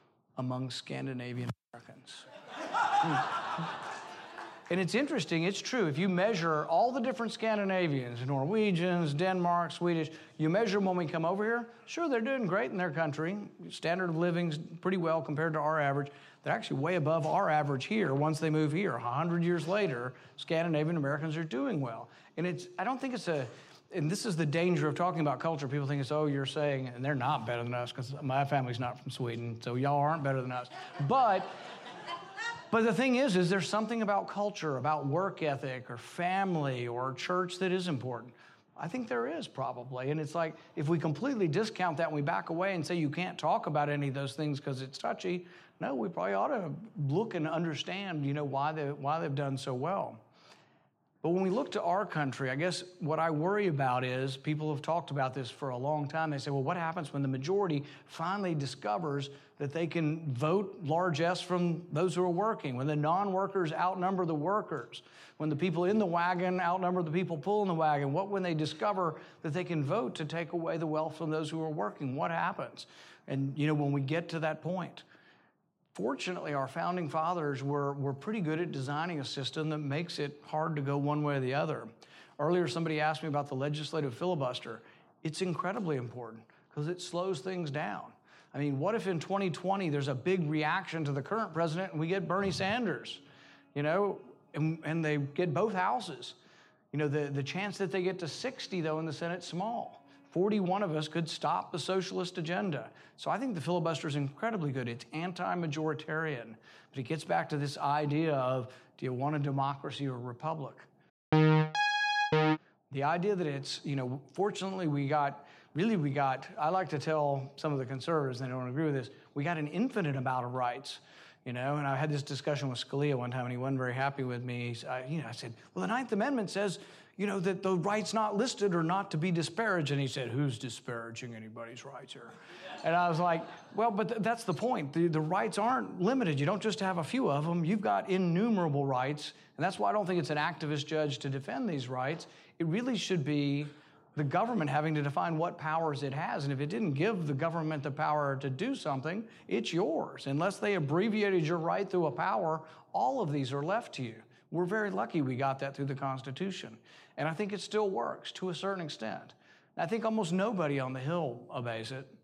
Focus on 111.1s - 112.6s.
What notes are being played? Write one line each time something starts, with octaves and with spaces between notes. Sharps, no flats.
D#3
G#5
D#3